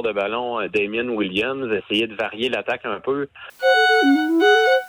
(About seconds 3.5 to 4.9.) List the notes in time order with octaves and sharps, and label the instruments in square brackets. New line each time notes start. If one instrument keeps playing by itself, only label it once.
[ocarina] C5 [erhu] F#5
[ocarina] A4
A4
C#4
D#4
E4
[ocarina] G#4 [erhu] F#5
[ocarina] A4
C5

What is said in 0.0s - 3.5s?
de ballon Damien Williams, essayer de varier l'attaque un peu